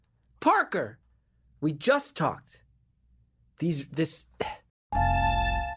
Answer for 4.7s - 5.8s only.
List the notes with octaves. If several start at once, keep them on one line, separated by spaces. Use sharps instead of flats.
F1 C2 F5 G#5 A5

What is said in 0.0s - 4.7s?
Parker. We just talked. These this